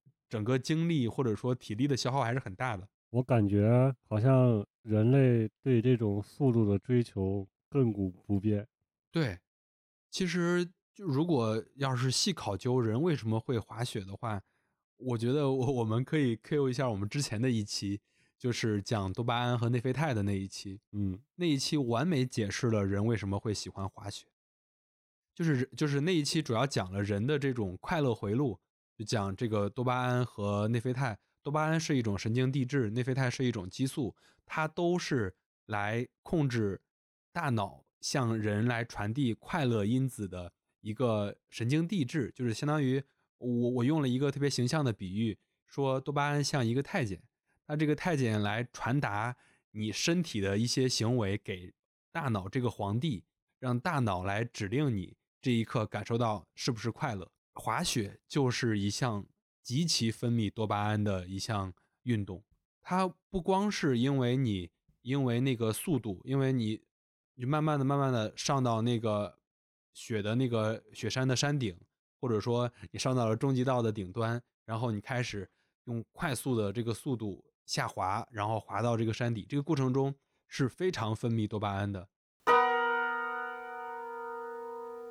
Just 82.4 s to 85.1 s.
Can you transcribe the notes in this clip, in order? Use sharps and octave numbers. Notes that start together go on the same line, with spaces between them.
B3 A#4 F#5